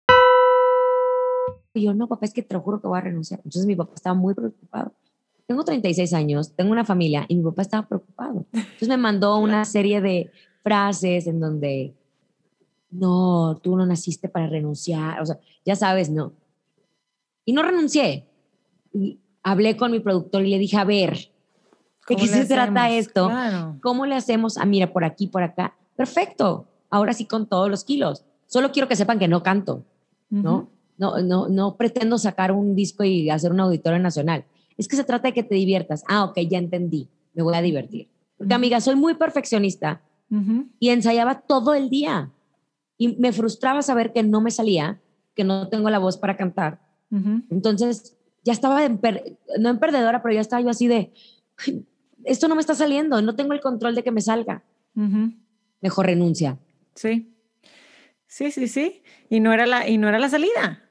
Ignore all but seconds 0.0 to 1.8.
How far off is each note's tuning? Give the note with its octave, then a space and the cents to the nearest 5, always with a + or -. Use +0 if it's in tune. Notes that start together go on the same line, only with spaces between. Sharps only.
B4 +40 B5 +0 E6 +0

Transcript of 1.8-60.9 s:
Y yo, no, papá, es que te lo juro que voy a renunciar. Entonces mi papá estaba muy preocupado. Tengo 36 años, tengo una familia y mi papá estaba preocupado. Entonces me mandó una serie de frases en donde no, tú no naciste para renunciar, o sea, ya sabes, no. Y no renuncié. Y hablé con mi productor y le dije, a ver, ¿de qué se trata esto? ¿Cómo le hacemos? Ah, mira, por aquí, por acá. Perfecto. Ahora sí con todos los kilos. Solo quiero que sepan que no canto, ¿no? No, no, no pretendo sacar un disco y hacer un auditorio nacional. Es que se trata de que te diviertas. Ah, ok, ya entendí. Me voy a divertir. Porque, amiga, soy muy perfeccionista y ensayaba todo el día. Y me frustraba saber que no me salía, que no tengo la voz para cantar. Entonces, ya estaba, en no en perdedora, pero ya estaba yo así de, esto no me está saliendo, no tengo el control de que me salga. Mejor renuncia. Sí. Sí, sí, sí. Y no era la, y no era la salida.